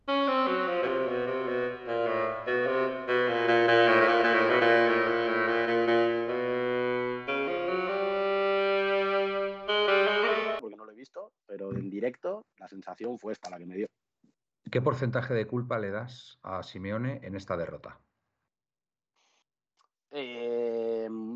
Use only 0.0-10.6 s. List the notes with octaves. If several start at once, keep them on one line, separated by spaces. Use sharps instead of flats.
C#4
C4
F#3
F3
B2
C3
B2
C3
B2
A#2
A2
B2
C3
B2
A#2
A#2
A#2
A2
A2
A#2
A#2
A2
B2
A#2
A2
A#2
A2
A#2
A#2
A#2
B2
C#3
F3
F#3
G3
G#3
G3
G#3
A#3
A3